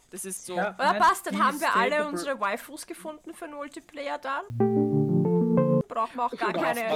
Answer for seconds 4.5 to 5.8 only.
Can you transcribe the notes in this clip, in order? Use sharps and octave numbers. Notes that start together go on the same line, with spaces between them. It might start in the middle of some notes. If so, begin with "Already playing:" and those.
Already playing: A#2
A3 G4
D4
D3
F3
F3 A4
A#3
D3 C5